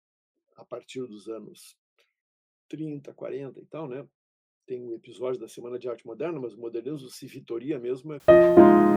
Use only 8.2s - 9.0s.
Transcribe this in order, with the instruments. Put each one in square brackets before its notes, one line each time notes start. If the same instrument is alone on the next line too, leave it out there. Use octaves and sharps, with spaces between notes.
[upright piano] F3 [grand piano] D#5
[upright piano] G#3 D#4 [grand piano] F4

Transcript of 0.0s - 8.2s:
a partir dos anos 30, 40 e tal, né? Tem um episódio da Semana de Arte Moderna, mas o modernismo se vitoria mesmo é